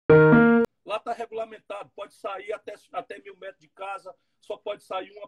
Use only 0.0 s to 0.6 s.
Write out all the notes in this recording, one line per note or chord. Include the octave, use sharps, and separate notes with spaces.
D#3 A#4
A#3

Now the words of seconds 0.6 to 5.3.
Lá está regulamentado, pode sair até, até mil metros de casa, só pode sair uma